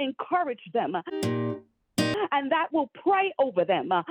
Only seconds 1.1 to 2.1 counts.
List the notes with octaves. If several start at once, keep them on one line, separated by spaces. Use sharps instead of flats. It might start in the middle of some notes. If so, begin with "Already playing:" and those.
Already playing: D#4 G4
A#2
A#2 D#4 G4